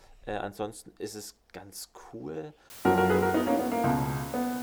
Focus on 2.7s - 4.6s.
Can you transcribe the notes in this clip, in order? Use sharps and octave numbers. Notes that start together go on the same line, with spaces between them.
F#2 F3 F#4 A#4
F#4 A#4
G#4 B4
F#4 A#4
B3 D#4
A#3 C#4
B3
A#3
C#2 B2
B3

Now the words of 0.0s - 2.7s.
Äh, ansonsten ist es ganz cool,